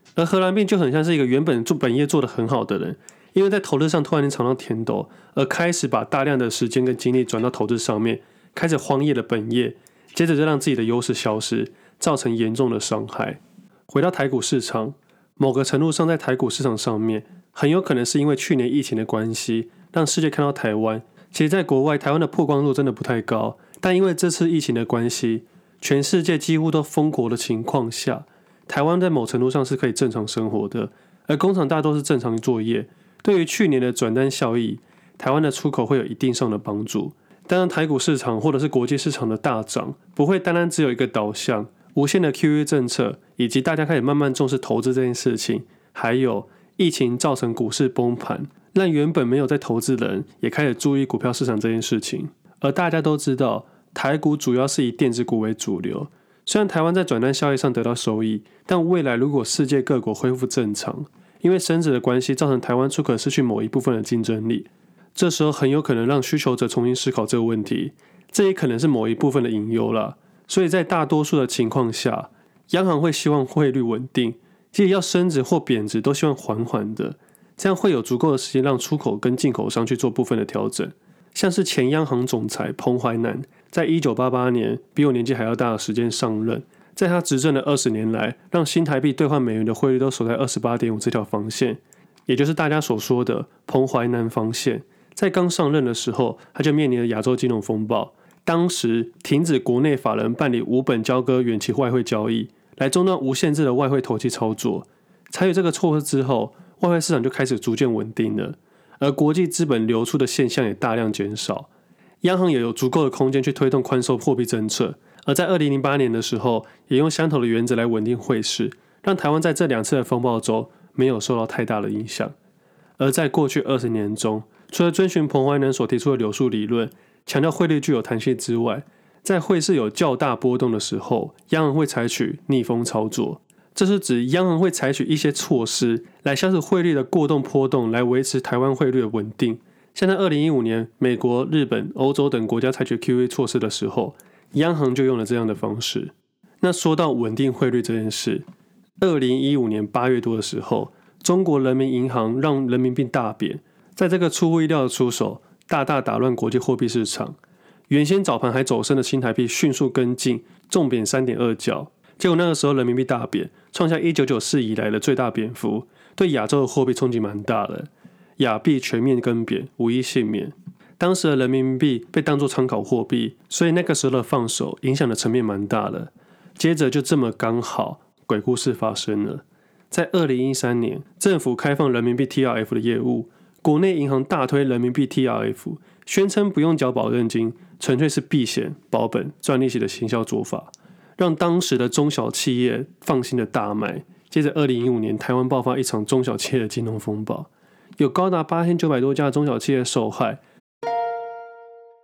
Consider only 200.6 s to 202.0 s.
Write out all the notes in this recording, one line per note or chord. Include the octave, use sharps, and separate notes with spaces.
A#4 F5